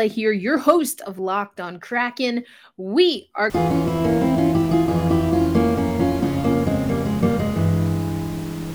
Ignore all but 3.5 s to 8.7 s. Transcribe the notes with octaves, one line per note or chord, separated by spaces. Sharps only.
E2 E3 F4 G#4
C#4 F4
C4 E4
A#3 C#4
C4 E4
C#4 F4
E4 G4
F4 G#4
F2 E3 F4 G#4
E4 G4
C#4 F4
A#3 C#4
A#3 C#4
C#4 F4
F2 C#3 F3 C#4 F4
A#3 C#4
G#3 C4
G3 A#3
G#3
G3 A#3
G#3
G2 E3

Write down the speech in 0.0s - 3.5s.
here, your host of Locked on Kraken. We are